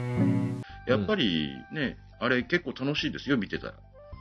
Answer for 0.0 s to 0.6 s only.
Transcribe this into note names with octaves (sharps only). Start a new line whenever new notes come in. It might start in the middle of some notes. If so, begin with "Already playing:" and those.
Already playing: B2
A2 F3 G#3 C#4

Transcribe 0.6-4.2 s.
やっぱりね、あれ結構楽しいですよ、見てたら。